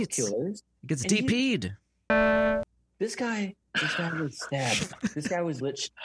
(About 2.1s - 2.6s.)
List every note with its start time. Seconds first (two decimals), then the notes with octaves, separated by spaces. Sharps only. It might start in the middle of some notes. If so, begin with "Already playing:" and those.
Already playing: A3 D5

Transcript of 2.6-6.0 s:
This guy, this guy was stabbed. this guy was lit.